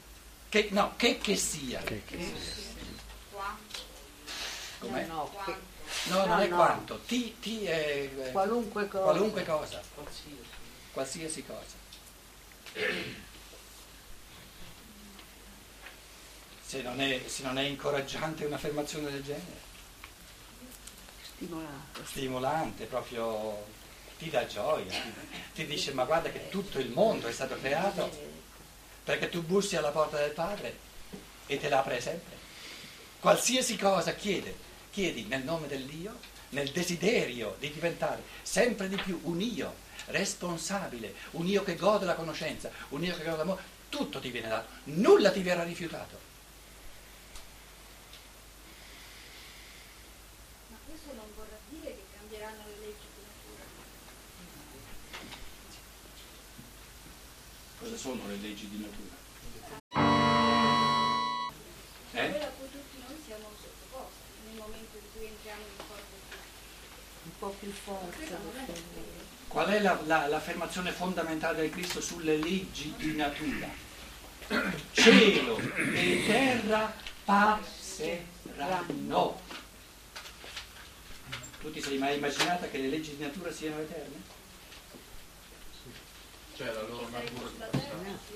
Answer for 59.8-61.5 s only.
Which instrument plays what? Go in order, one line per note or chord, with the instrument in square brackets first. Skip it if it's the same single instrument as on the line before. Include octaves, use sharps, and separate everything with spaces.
[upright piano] D2 G2 [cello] D3 A#3 [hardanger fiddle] B5 C#6